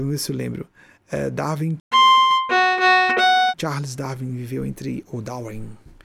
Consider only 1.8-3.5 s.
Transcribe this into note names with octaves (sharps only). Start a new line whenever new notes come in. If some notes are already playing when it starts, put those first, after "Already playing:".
C6
F#4
F#4
F#5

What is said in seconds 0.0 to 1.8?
vamos ver se eu lembro. É, Darwin,